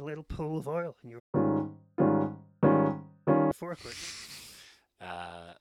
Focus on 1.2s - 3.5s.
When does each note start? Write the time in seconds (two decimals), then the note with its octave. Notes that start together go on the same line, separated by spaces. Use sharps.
1.34 G#2 D#3 G3 C#4 F4
1.98 G#2 D#3 G3 C#4 F4
2.63 G#2 D#3 G3 C#4 F4
3.27 D#3 G3 C#4 F4